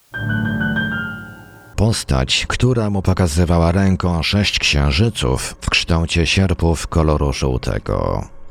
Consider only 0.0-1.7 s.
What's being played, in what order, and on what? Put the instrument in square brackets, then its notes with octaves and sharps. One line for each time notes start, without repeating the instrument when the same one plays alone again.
[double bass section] A1 G2 D3 F#3 A3 [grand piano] G6
[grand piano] F#6
G6
F#6
G6
F6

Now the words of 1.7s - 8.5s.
postać, która mu pokazywała ręką sześć księżyców w kształcie sierpów koloru żółtego.